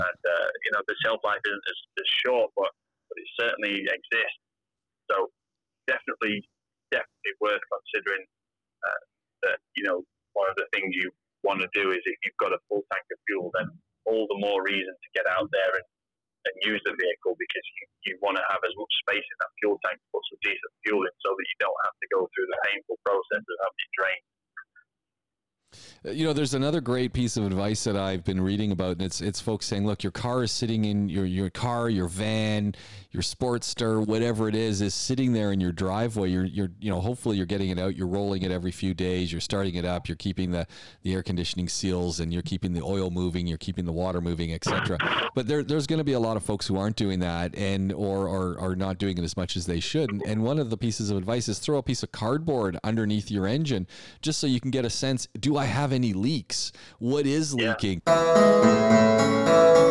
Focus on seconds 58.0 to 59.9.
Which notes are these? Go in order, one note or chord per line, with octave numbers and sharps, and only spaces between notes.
E3
G#3
A2
A2
C#4
E3
C#4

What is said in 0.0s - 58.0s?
And, uh, you know, the shelf life isn't as, as short, but, but it certainly exists. So definitely, definitely worth considering uh, that, you know, one of the things you want to do is if you've got a full tank of fuel, then all the more reason to get out there and, and use the vehicle because you, you want to have as much space in that fuel tank to put some decent fuel in so that you don't have to go through the painful process of having it drained Uh, you know, there's another great piece of advice that I've been reading about, and it's it's folks saying, look, your car is sitting in your your car, your van, your Sportster, whatever it is, is sitting there in your driveway. You're you're you know, hopefully you're getting it out, you're rolling it every few days, you're starting it up, you're keeping the the air conditioning seals, and you're keeping the oil moving, you're keeping the water moving, etc. But there there's going to be a lot of folks who aren't doing that, and or are are not doing it as much as they should. And, and one of the pieces of advice is throw a piece of cardboard underneath your engine, just so you can get a sense: Do I have any leaks? What is leaking?